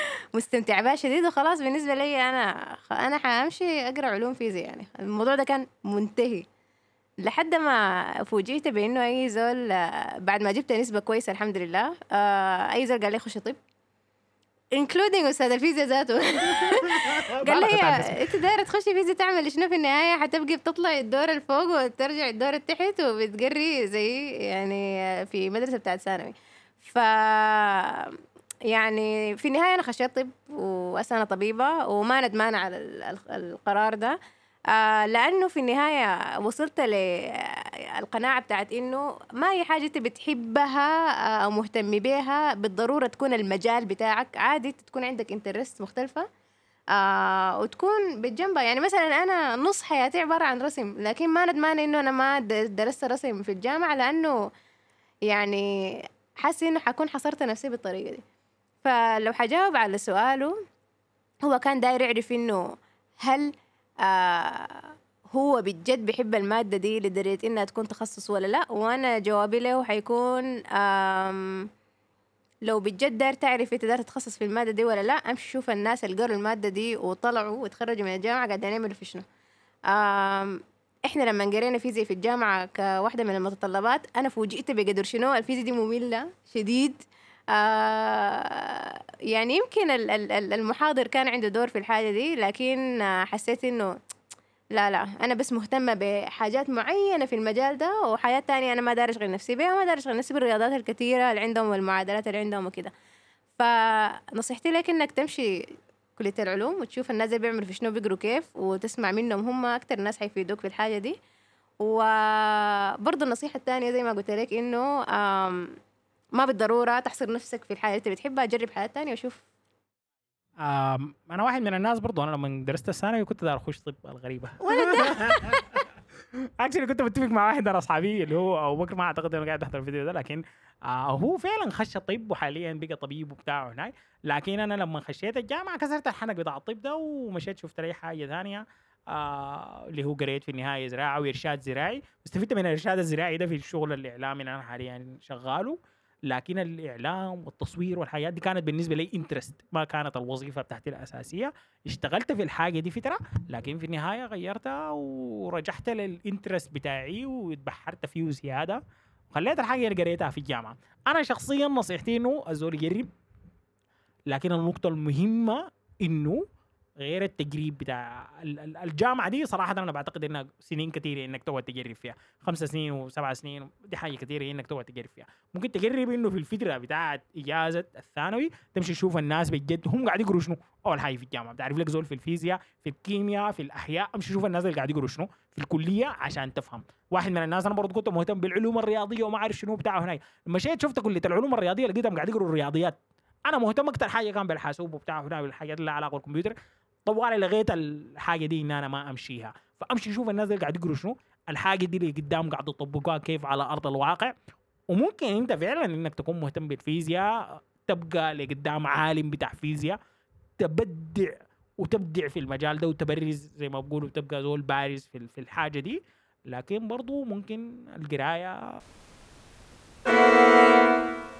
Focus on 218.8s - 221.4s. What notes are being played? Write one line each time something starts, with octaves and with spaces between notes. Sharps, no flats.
A#3 B3 E4 F#4 A4 C5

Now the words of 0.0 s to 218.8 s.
مستمتعة بها شديد وخلاص بالنسبة لي أنا أنا حأمشي أقرأ علوم فيزياء يعني. الموضوع ده كان منتهي. لحد ما فوجئت بإنه أي زول بعد ما جبت نسبة كويسة الحمد لله آه، أي زول قال لي خش طب. including أستاذ الفيزياء ذاته. قال لي أنت دايرة تخشي فيزياء تعمل شنو في النهاية؟ حتبقي بتطلعي الدور الفوق وترجعي الدور التحت وبتقري زي يعني في مدرسة بتاعت ثانوي. ف يعني في النهاية أنا خشيت طب وأنا طبيبة وما ندمانة على القرار ده. آه لأنه في النهاية وصلت للقناعه بتاعت إنه ما هي حاجة أنت بتحبها آه، أو مهتم بيها بالضرورة تكون المجال بتاعك عادي تكون عندك انترست مختلفة آه وتكون بجنبها. يعني مثلا أنا نص حياتي عبارة عن رسم لكن ما ندمان إنه أنا ما درست رسم في الجامعة لأنه يعني حاسة إنه حكون حصرت نفسي بالطريقة دي. فلو حجاوب على سؤاله هو كان داير يعرف إنه هل آه هو بجد بيحب المادة دي لدرجة إنها تكون تخصص ولا لا وأنا جوابي له حيكون لو بجد داير تعرف انت داير تتخصص في المادة دي ولا لا أمشي شوف الناس اللي قروا المادة دي وطلعوا وتخرجوا من الجامعة قاعدين يعملوا في شنو. إحنا لما قرينا فيزياء في الجامعة كواحدة من المتطلبات أنا فوجئت بقدر شنو الفيزياء دي مملة شديد. آه يعني يمكن المحاضر كان عنده دور في الحاجة دي لكن حسيت إنه لا لا أنا بس مهتمة بحاجات معينة في المجال ده وحاجات تانية أنا ما داري أشغل نفسي بها وما داري أشغل نفسي بالرياضات الكثيرة اللي عندهم والمعادلات اللي عندهم وكده. فنصيحتي لك إنك تمشي كلية العلوم وتشوف الناس اللي بيعملوا في شنو بيقروا كيف وتسمع منهم هم أكتر ناس حيفيدوك في الحاجة دي. وبرضه النصيحة الثانية زي ما قلت لك إنه ما بالضرورة تحصر نفسك في الحاجة اللي أنت بتحبها جرب حاجات تانية وشوف أنا واحد من الناس برضو أنا لما درست الثانوي كنت دار أخش طب الغريبة. اكشلي كنت متفق مع واحد من أصحابي اللي هو أبو بكر ما أعتقد إنه قاعد يحضر الفيديو ده لكن آه هو فعلا خش طب وحاليا بقى طبيب وبتاع هناك لكن أنا لما خشيت الجامعة كسرت الحنك بتاع الطب ده ومشيت شفت لي حاجة ثانية آه اللي هو قريت في النهاية زراعة وإرشاد زراعي. استفدت من الارشاد الزراعي ده في الشغل الإعلامي اللي أنا حاليا شغاله. لكن الإعلام والتصوير والحاجات دي كانت بالنسبة لي interest ما كانت الوظيفة بتاعتي الأساسية. اشتغلت في الحاجة دي فترة لكن في النهاية غيرتها ورجعت لل interest بتاعي واتبحرت فيه زيادة. وخليت الحاجة اللي قريتها في الجامعة. أنا شخصيا نصيحتي إنه الزول يجرب لكن النقطة المهمة إنه غير التجريب بتاع الجامعة دي صراحة أنا بعتقد إنها سنين كثيره إنك تقعد تجرب فيها. خمسة سنين وسبع سنين دي حاجة كثيره إنك تقعد تجرب فيها. ممكن تجرب إنه في الفترة بتاعت إجازة الثانوي تمشي تشوف الناس بجد هم قاعد يقروا شنو؟ اول حاجة في الجامعة. بتعرف لك زول في الفيزياء في الكيمياء في الأحياء امشي شوف الناس اللي قاعد يقروا شنو؟ في الكلية عشان تفهم. واحد من الناس أنا برضه كنت مهتم بالعلوم الرياضية وما أعرف شنو بتاعه هناك مشيت شفت كلية العلوم الرياضية لقيتهم قاعد يقروا الرياضيات. أنا مهتم أكثر حاجة كان بالحاسوب وبتاع هنا بالحاجات اللي علاقة بالكمبيوتر. طوالي لغيت الحاجة دي إن أنا ما أمشيها. فأمشي أشوف الناس اللي قاعد يقروا شنو؟ الحاجة دي اللي قدام قاعد يطبقوها كيف على أرض الواقع. وممكن أنت فعلا إنك تكون مهتم بالفيزياء تبقى لقدام عالم بتاع فيزياء تبدع وتبدع في المجال ده وتبرز زي ما بقولوا تبقى زول بارز في في الحاجة دي. لكن برضو ممكن القراية